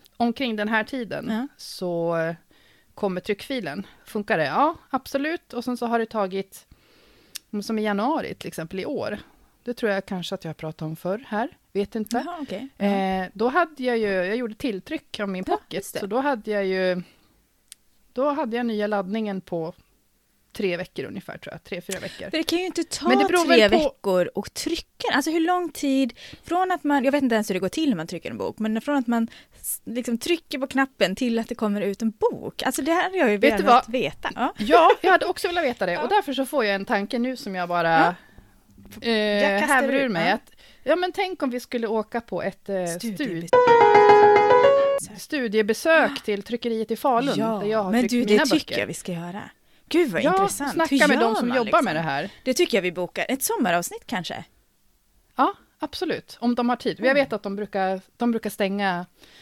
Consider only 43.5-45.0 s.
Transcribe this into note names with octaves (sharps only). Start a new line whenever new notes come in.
B4
A#4
G#4
G#4
G#4
G#4
G#4
B4
C#5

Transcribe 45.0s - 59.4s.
stud, studiebesök till tryckeriet i Falun, där jag har men tryckt du, mina det tycker böcker. jag vi ska göra. Gud vad ja, intressant. snacka med de som jobbar liksom? med det här. Det tycker jag vi bokar. Ett sommaravsnitt kanske? Ja, absolut. Om de har tid. Jag vet att de brukar, de brukar stänga